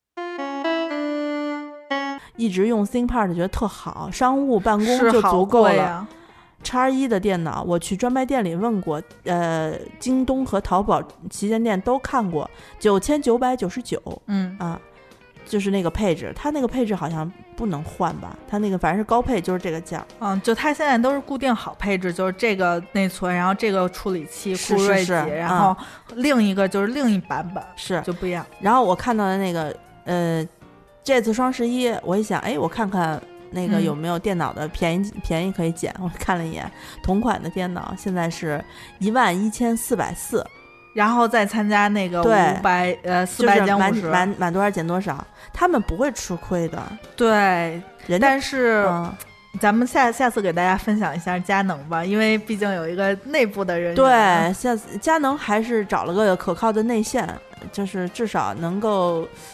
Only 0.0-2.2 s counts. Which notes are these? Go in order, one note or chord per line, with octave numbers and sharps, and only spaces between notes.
F4
C#4
E4
D4
C#4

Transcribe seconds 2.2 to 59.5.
一直用 ThinkPad 觉得特好，商务办公就足够了。叉一的电脑，我去专卖店里问过，呃，京东和淘宝旗舰店都看过，九千九百九十九嗯，啊，就是那个配置，它那个配置好像不能换吧？它那个反正是高配，就是这个价。嗯，就它现在都是固定好配置，就是这个内存，然后这个处理器酷睿级，是是然后另一个就是另一版本，是，就不一样。然后我看到的那个，呃，这次双十一，我一想，哎，我看看那个嗯有没有电脑的便宜、便宜可以捡。我看了一眼，同款的电脑现在是一万一千四百四，然后再参加那个五百呃四百减五十，满满多少减多少，他们不会吃亏的。对。人但是、嗯，咱们下下次给大家分享一下佳能吧，因为毕竟有一个内部的人员。对，下次佳能还是找了个可靠的内线，就是至少能够